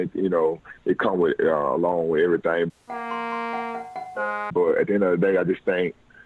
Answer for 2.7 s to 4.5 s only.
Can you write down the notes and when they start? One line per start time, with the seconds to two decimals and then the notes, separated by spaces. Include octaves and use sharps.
2.90 A#3 F#5
3.11 C6
3.32 C6
3.53 F#5
3.75 F#5
3.96 F#5
4.17 G#3 C5